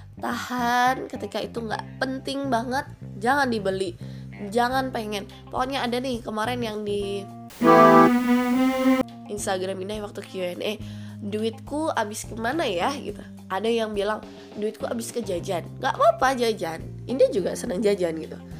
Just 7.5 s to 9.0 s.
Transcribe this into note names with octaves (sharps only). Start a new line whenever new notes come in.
E3 A3 B3 E4 G4
B3
C4